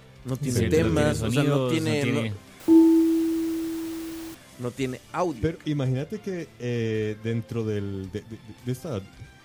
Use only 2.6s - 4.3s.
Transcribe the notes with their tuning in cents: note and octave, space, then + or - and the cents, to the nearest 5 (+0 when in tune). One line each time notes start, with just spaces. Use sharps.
E4 -15